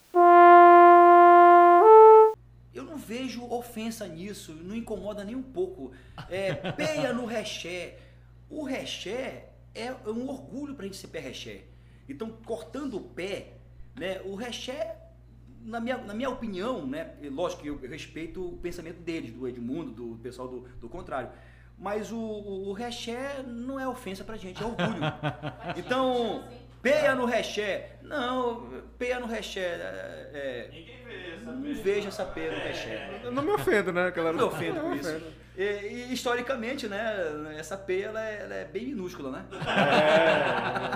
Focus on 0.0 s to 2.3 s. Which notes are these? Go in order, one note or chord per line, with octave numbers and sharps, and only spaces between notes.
F4
A4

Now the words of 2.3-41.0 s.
eu não vejo ofensa nisso, não incomoda nem um pouco. É, peia no reché. O reché é um orgulho pra gente ser pé reché. Então, cortando o pé, né? O reché na minha, na minha opinião, né, lógico que eu respeito o pensamento deles, do Edmundo, do pessoal do, do contrário, mas o, o, o reché não é ofensa pra gente, é orgulho. Então, peia no reché, não, peia no reché, é, é, Ninguém vê essa não peia. vejo essa peia no reché. Eu não me ofendo, né? Aquela... Não me ofendo Não com me isso. ofendo. E, e, historicamente, né, essa peia ela é, ela é bem minúscula, né?